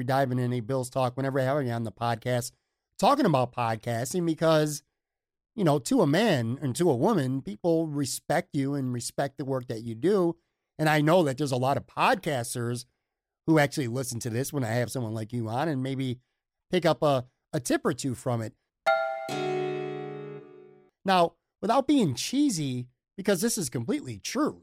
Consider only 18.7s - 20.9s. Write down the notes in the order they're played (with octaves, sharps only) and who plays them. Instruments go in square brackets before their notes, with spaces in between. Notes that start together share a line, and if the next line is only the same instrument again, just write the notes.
[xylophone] E5 G5 F6
[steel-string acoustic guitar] D3 G#3 F#4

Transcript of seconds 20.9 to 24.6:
Now, without being cheesy, because this is completely true.